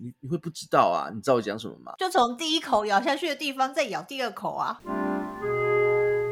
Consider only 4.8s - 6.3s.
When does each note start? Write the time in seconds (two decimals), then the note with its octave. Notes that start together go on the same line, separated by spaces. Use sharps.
4.85 G3 A3 C4 D4 F4 G4
5.41 B2 G#4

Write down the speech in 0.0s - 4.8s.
你你会不知道啊？你知道我讲什么吗？就从第一口咬下去的地方再咬第二口啊！